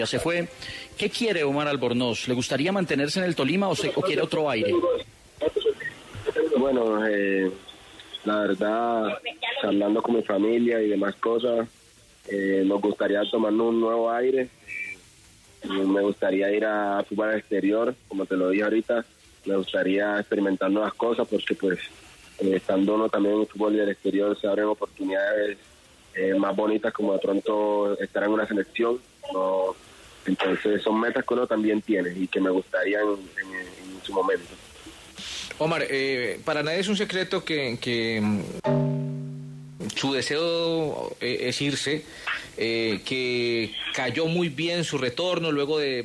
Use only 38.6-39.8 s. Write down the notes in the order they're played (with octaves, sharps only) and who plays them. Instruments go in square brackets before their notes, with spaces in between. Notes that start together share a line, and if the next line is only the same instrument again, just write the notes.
[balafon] D3 B3 G4 D5 D#5 A5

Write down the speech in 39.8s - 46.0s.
su deseo eh, es irse, eh, que cayó muy bien su retorno, luego de